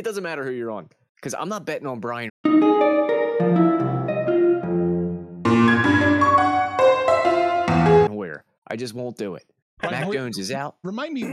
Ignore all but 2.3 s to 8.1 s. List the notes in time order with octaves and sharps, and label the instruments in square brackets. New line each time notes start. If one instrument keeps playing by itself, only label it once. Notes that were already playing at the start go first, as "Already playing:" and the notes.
[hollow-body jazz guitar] D#4
G#4
D5
A#4
F3
E4
C2
D#5
F4
F2
[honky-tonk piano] A#2
G#6
G2
D4
C#6
F#5
C5
E5
F4
E2
G#4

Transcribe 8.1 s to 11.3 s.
Hoyer. I just won't do it. Brian Mac Hoyer- Jones is out. Remind me